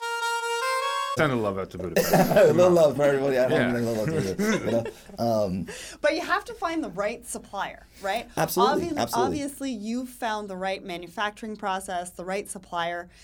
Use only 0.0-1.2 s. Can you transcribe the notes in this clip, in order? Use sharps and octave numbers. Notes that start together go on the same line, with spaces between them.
A#4
A#4
A#4
C5
C#5